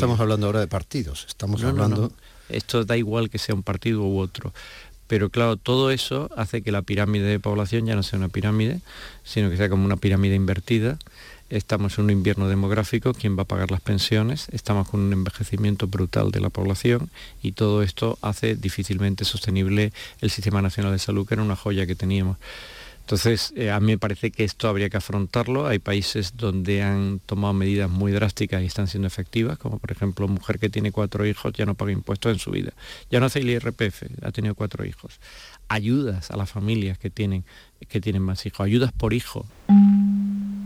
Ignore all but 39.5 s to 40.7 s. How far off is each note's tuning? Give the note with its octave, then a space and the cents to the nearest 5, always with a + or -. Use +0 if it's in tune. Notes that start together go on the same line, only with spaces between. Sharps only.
G3 +40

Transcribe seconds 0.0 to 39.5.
estamos hablando ahora de partidos, estamos No, no, hablando... no. Esto da igual que sea un partido u otro. Pero claro, todo eso hace que la pirámide de población ya no sea una pirámide, sino que sea como una pirámide invertida. Estamos en un invierno demográfico, ¿quién va a pagar las pensiones? Estamos con un envejecimiento brutal de la población y todo esto hace difícilmente sostenible el Sistema Nacional de Salud, que era una joya que teníamos. Entonces, eh, a mí me parece que esto habría que afrontarlo. Hay países donde han tomado medidas muy drásticas y están siendo efectivas, como por ejemplo, mujer que tiene cuatro hijos ya no paga impuestos en su vida. Ya no hace el IRPF, ha tenido cuatro hijos. Ayudas a las familias que tienen, que tienen más hijos, ayudas por hijo.